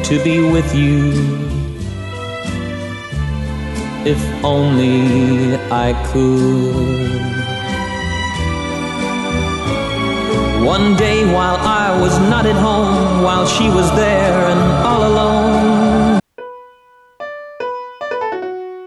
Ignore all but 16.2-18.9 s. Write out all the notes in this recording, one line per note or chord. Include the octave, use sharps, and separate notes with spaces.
B4
D5
B4
D5
B4
A4
F#4
F#4